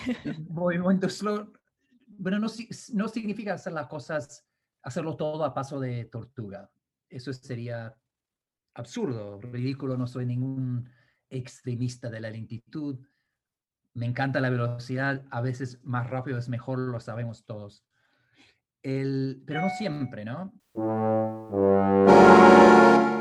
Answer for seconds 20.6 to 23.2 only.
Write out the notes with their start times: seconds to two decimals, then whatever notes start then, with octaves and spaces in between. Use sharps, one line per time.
20.75 A2
21.51 G2
22.07 D3 F#3 A3 C#4 F4 A#4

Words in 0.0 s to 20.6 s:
el movimiento slow, bueno, no, no significa hacer las cosas, hacerlo todo a paso de tortuga. Eso sería absurdo, ridículo, no soy ningún extremista de la lentitud me encanta la velocidad, a veces más rápido es mejor, lo sabemos todos. El, pero no siempre, ¿no?